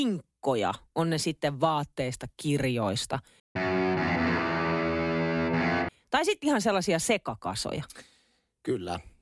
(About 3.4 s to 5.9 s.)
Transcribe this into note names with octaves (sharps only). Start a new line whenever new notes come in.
F#2
E2
F2
E2
F2
E2
E2
F2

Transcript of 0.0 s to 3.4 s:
pinkkoja, on ne sitten vaatteista, kirjoista.